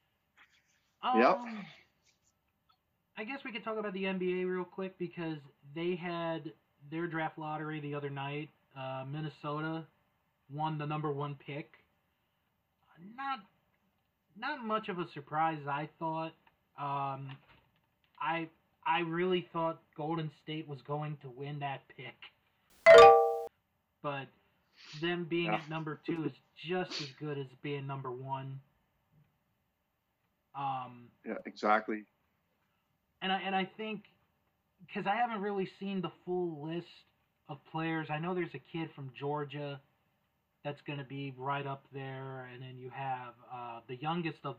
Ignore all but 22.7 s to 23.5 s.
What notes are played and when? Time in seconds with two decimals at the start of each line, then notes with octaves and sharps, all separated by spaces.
22.86 E5
22.90 D5
22.94 A#4
22.98 D6
23.02 G5